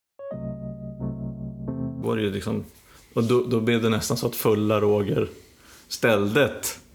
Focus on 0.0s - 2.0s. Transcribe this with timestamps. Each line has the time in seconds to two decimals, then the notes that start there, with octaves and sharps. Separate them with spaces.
0.19 C#5
0.31 C2 C3 F#3 A3 D#5
1.00 C2 C3 F#3 A3
1.68 E2 C3 E3 A3 C4